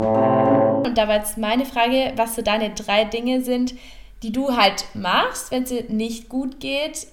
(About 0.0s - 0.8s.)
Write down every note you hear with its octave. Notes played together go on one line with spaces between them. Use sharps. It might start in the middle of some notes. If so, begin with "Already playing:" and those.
Already playing: A2
C3
C#3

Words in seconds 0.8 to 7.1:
Und da war jetzt meine Frage, was so deine drei Dinge sind, die du halt machst, wenn es dir nicht gut geht.